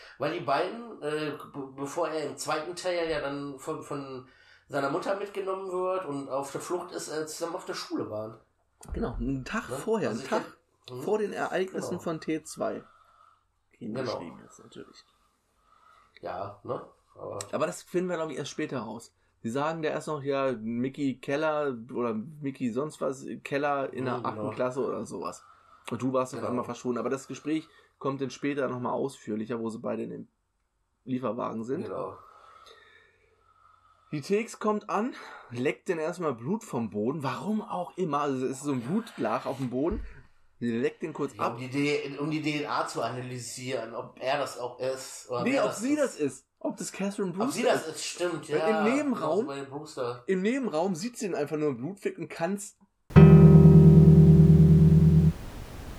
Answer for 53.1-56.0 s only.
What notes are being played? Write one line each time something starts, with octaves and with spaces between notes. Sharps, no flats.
E2 D#3 F3 G3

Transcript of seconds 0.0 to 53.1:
weil die beiden, äh, be- bevor er im zweiten Teil ja dann von, von seiner Mutter mitgenommen wird und auf der Flucht ist, äh, zusammen auf der Schule waren. Genau, einen Tag Ne? vorher, Also einen Tag kenn- Mhm. vor den Ereignissen Genau. von T2. Hingeschrieben Genau. ist natürlich. Ja, ne? Aber Aber das finden wir, glaube ich, erst später raus. Sie sagen der erst noch, ja, Mickey Keller oder Mickey sonst was, Keller in der Mhm, achten genau. Klasse oder sowas. Und du warst auf Genau. einmal verschwunden. Aber das Gespräch kommt dann später nochmal ausführlicher, wo sie beide in dem Lieferwagen sind. genau. Die TX kommt an, leckt dann erstmal Blut vom Boden. Warum auch immer. Also es ist so ein Blutglach auf dem Boden. Leckt den kurz Ja, um, ab. die D um die DNA zu analysieren, ob er das auch ist. Oder Nee, ob sie das ist. Ob das Catherine Ob Brewster sie das ist. ist, stimmt, ja. im Nebenraum- Brewster. Im Nebenraum sieht sie ihn einfach nur im Blutfleck und kann es